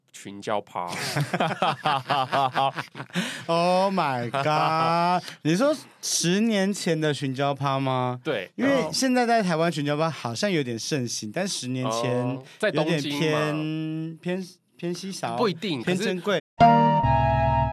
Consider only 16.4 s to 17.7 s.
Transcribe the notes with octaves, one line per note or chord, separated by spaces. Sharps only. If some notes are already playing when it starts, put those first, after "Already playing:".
D#3 G3 A#3 D5 F5 A#5
C#2 A2 C3 E5 G#5 A#5